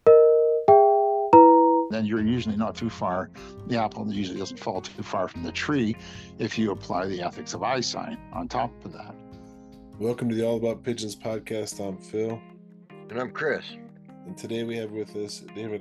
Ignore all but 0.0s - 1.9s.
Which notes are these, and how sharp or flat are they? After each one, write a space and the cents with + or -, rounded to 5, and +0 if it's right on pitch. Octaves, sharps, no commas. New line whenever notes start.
A#4 +0 D#5 +0
G#4 -25 E5 +0 G5 +0
E4 +0 B4 +0 A#5 +0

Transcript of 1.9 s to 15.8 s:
then you're usually not too far. The apple usually doesn't fall too far from the tree if you apply the ethics of eye sign on top of that. Welcome to the All About Pigeons podcast. I'm Phil, and I'm Chris. And today we have with us David